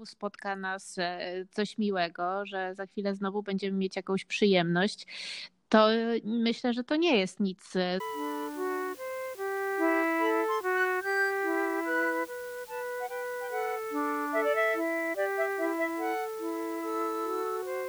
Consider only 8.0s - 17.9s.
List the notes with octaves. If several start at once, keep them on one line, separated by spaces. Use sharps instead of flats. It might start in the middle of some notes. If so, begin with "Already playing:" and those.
Already playing: A4 B5
D4
F#4
C5
G4
E4
A4 B5
C6
F#4
F#6
G4 G6
E4
B4 F#6
B4
B4 A5
F#5
B4 G5
G5
A4 F#5
D4
A4 E5
D5
E5
E4
G4 D5
E5
E4 E5
E5
A4 F#5
E4
A4 E6
F#4
C5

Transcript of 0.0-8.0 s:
spotka nas e, coś miłego, że za chwilę znowu będziemy mieć jakąś przyjemność, to myślę, że to nie jest nic e,